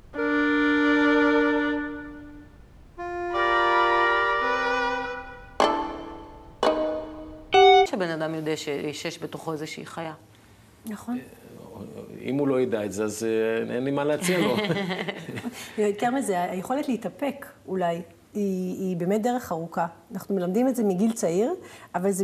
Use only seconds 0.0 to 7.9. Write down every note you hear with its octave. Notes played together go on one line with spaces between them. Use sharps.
D4 A#4
F4
G4 A#4 D5 B5
C4 B4
E3 D4 A4
D#4 A#4 B4
G4 F#5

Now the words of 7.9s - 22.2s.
שבן אדם יודע שיש בתוכו איזושהי חיה. נכון. אם הוא לא ידע את זה, אז אה, אין לי מה להציע לו. יותר מזה, היכולת להתאפק אולי. היא, היא באמת דרך ארוכה. אנחנו מלמדים את זה מגיל צעיר, אבל זה